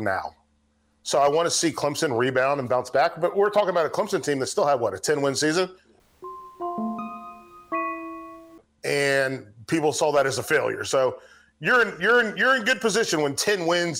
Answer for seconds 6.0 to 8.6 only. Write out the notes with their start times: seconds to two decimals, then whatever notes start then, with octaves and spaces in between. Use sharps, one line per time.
6.22 F#4 C6
6.60 F4 F5 C6
6.78 A3
6.99 D#6
7.72 E4 C#6 B6 D#7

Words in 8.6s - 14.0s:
and people saw that as a failure. So you're in you're in you're in good position when 10 wins,